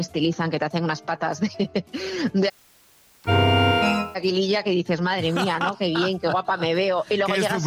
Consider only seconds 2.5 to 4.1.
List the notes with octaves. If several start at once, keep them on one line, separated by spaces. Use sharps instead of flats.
E2 G2 C3 A#4 F5
G#3 E6 D#7